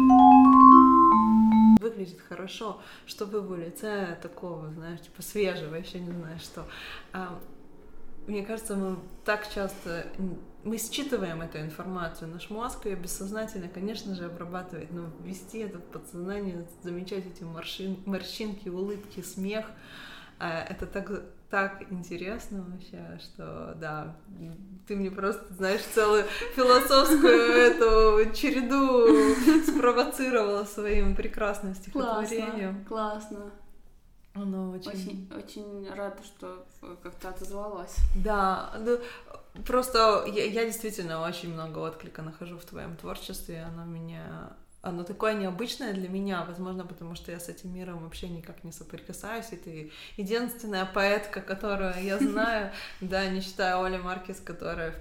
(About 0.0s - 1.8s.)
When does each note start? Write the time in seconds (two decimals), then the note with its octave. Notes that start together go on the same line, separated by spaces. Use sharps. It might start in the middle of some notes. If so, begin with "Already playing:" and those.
Already playing: C4
0.10 F#5
0.19 G#5
0.32 C4
0.45 C#6
0.53 C6
0.60 C#6
0.72 E4 C6
1.12 A3
1.52 A3